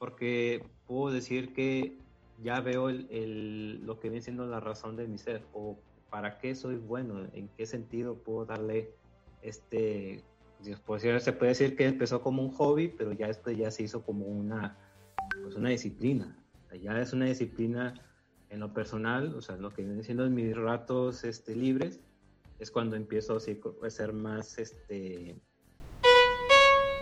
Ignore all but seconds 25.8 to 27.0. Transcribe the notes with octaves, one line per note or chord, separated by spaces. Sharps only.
B4
C#5